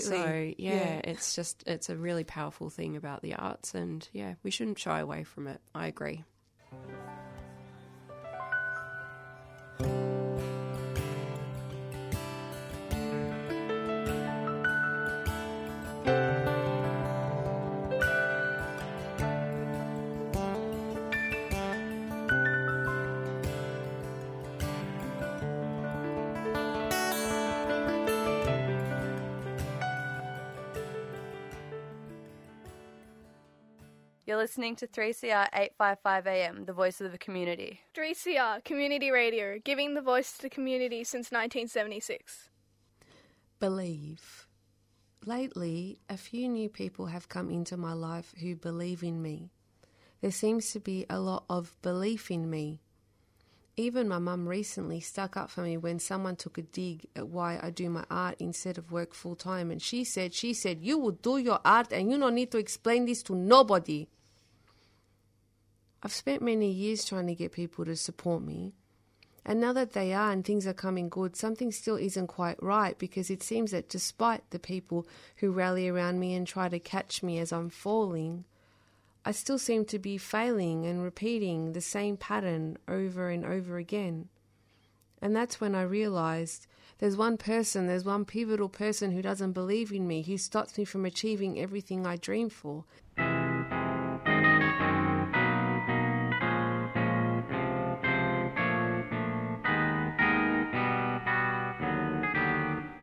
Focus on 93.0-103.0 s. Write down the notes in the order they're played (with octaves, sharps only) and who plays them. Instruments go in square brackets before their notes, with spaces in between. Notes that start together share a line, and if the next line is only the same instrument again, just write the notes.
[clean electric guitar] F2 C3 E3 G#3 E5
F2 C3 E3 G#3
F#2 D#3 G#3 C4 D#5
D#5
C#5
F#2 D#3 G#3 C4
B2 F#3 A#3 D#4 B4
B2 F#3 A#3 D#4
B4
A#2 F3 G#3 C#4 C5
A#2 F3 G#3 C#4
C#2 C3 F3
C#2 C3 F3 C5
A#2 F3 A3 D4 C#5
A#2 F3 A3 D4
D#2 D#3 G#3 B3 D#4 B4
D#2 D#3 G#3 B3 D#4 A#4
B2 G3 B3
B2 G3 B3 F#4
D#2 D3 F#3 B3
G#4
D#2 D3 F#3 B3 G4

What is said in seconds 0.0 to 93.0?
So yeah, it's just it's a really powerful thing about the arts, and yeah, we shouldn't shy away from it. I agree. You're listening to 3CR 855 AM, the voice of the community. 3CR Community Radio, giving the voice to the community since 1976. Believe. Lately, a few new people have come into my life who believe in me. There seems to be a lot of belief in me. Even my mum recently stuck up for me when someone took a dig at why I do my art instead of work full time. And she said, she said, you will do your art and you don't need to explain this to nobody. I've spent many years trying to get people to support me. And now that they are and things are coming good, something still isn't quite right because it seems that despite the people who rally around me and try to catch me as I'm falling, I still seem to be failing and repeating the same pattern over and over again. And that's when I realized there's one person, there's one pivotal person who doesn't believe in me, who stops me from achieving everything I dream for,